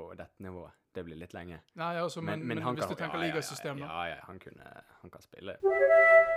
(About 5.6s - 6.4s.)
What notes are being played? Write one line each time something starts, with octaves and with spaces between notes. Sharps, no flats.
G4
E5
C#5
E5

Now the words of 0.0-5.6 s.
dette nivået. Det blir litt lenge. Nei, altså, men, men, men hvis kan- du tenker ja, ja, ja, da. Ja, ja, han, kunne, han kan spille.